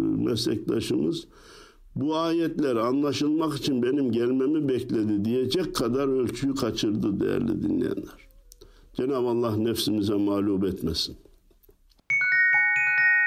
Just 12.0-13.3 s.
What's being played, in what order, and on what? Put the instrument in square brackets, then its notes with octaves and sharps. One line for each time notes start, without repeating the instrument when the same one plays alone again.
[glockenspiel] C#7
F#6
A#6
G#5 C#7
D#7
F#6
A#6